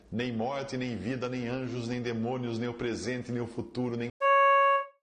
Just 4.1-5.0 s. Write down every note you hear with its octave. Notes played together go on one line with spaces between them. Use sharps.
C#5